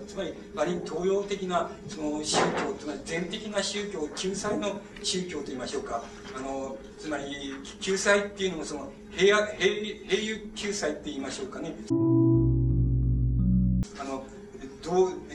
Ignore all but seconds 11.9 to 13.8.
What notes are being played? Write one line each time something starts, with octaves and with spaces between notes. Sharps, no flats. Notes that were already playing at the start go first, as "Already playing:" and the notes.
Already playing: B2 C#4 E4
B2
A#1
A#1
A#1
F#3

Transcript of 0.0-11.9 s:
つまり、割に東洋的な、その宗教、つまり全的な宗教、救済の宗教と言いましょうか。あの、つまり、救済っていうのもその、平平、平優救済って言いましょうかね。